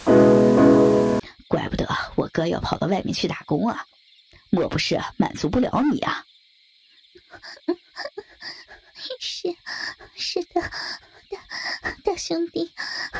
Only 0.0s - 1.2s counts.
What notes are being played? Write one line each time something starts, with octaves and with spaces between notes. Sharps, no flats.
C#2 B2 G#3 B3 E4
C#2 B2 G#3 B3 E4